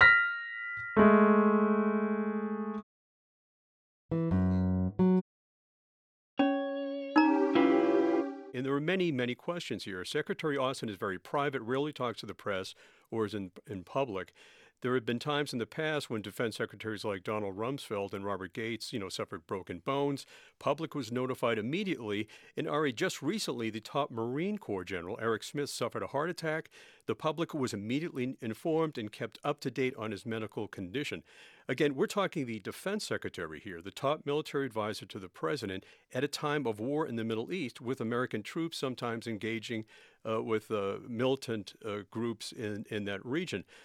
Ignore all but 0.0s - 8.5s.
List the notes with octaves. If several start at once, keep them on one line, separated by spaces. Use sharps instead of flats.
F6 A#6 B6
G#3 A3
E3
F#2
F#3
C#4 C#5
C#4 D#4 G4 A#5
E4 F4 B4